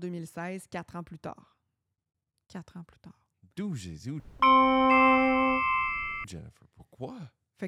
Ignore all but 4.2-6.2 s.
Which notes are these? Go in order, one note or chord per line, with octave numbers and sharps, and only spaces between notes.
C4 C6 E6 C#7 D7
D6 C7 E7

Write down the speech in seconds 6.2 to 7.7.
Jennifer? Pourquoi? Fait